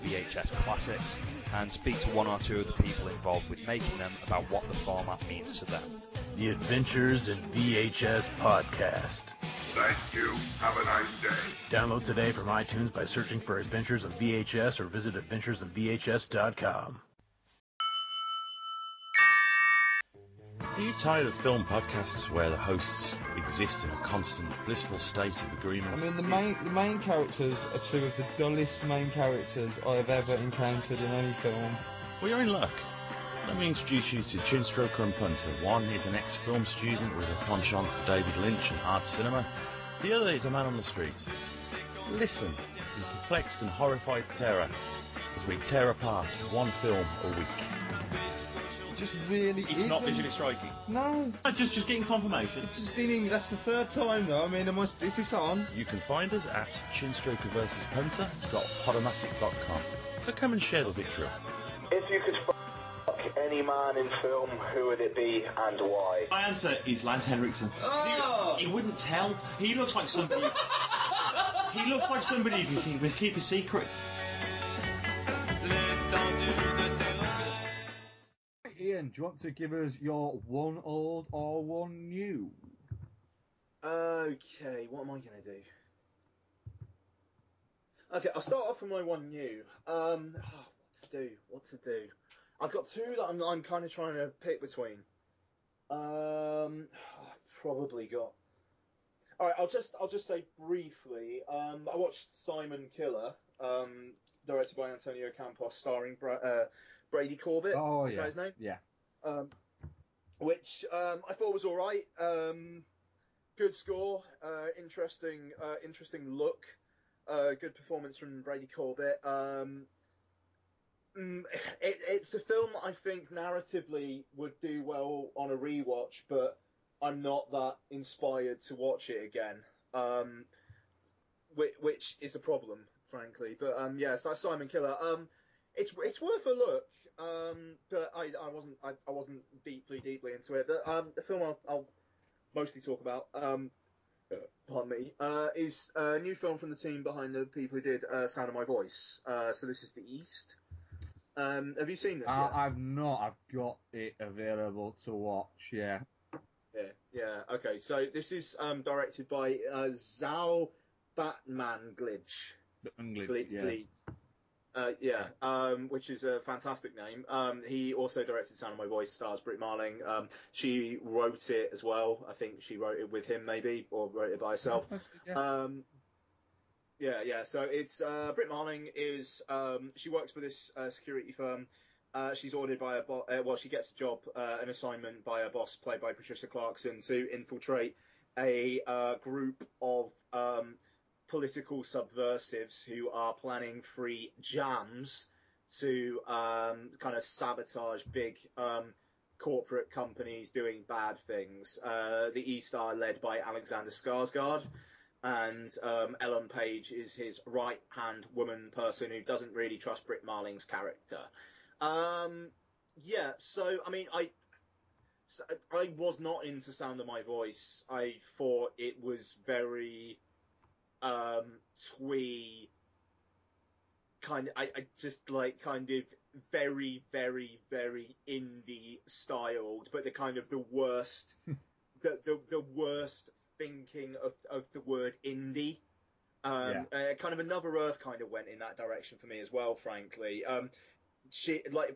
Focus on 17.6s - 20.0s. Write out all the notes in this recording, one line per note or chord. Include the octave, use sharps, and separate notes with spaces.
E6
D6 G6 A6 A#6 C#7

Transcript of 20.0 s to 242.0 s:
Are you tired of film podcasts where the hosts exist in a constant blissful state of agreement? I mean, the main the main characters are two of the dullest main characters I have ever encountered in any film. Well, you're in luck. Let me introduce you to Chinstroker and Punter. One is an ex-film student with a penchant for David Lynch and art cinema. The other is a man on the street. Listen in perplexed and horrified terror as we tear apart one film a week. It just really It's isn't. not visually striking. No. Just just getting confirmation. It's just in That's the third time though. I mean, am I, is this on? You can find us at chinstrokerversuspunter.podomatic.com. So come and share the victory. If you could fuck any man in film, who would it be and why? My answer is Lance Henriksen. Oh! You wouldn't tell. He looks like somebody. he looks like somebody who can keep, keep a secret. Ian, do you want to give us your one old or one new? Okay, what am I going to do? Okay, I'll start off with my one new. Um, oh, what to do? What to do? I've got two that I'm, I'm kind of trying to pick between. Um, I've probably got. All right, I'll just I'll just say briefly. Um, I watched Simon Killer, um, directed by Antonio Campos, starring Bra- uh, Brady Corbet. Oh is yeah, that his name? yeah. um, which um, I thought was all right. Um, good score, uh, interesting, uh, interesting look Uh, good performance from Brady Corbet. Um, mm, it, it's a film I think narratively would do well on a rewatch, but I'm not that inspired to watch it again. Um, which, which is a problem, frankly. But um, yes, that's Simon Killer. Um, it's it's worth a look. Um, but I, I wasn't I, I wasn't deeply deeply into it. But um, the film I'll, I'll mostly talk about. Um, pardon me, uh, is a new film from the team behind the people who did uh, Sound of My Voice. Uh, so this is The East. Um, have you seen this I? I've not. I've got it available to watch. Yeah. Yeah, yeah. Okay, so this is um, directed by uh, Zal Batmanglij. English. Gle- yeah. Glitch. Uh, yeah, um, which is a fantastic name. Um, he also directed Sound of My Voice, stars Britt Marling. Um, she wrote it as well. I think she wrote it with him, maybe, or wrote it by herself. Yeah. Yeah, yeah. So it's uh, Britt Marling is um, she works for this uh, security firm. Uh, she's ordered by a bo- uh, well, she gets a job, uh, an assignment by a boss played by Patricia Clarkson to infiltrate a uh, group of um, political subversives who are planning free jams to um, kind of sabotage big um, corporate companies doing bad things. The East are led by Alexander Skarsgård, and um, Ellen Page is his right hand woman person who doesn't really trust Britt Marling's character. Um, yeah, so I mean, I so I was not into Sound of My Voice. I thought it was very um, twee, kind of. I, I just like kind of very, very, very indie styled, but the kind of the worst, the, the the worst thinking of of the word indie. Um, uh, kind of another Earth kind of went in that direction for me as well, frankly. Um, she like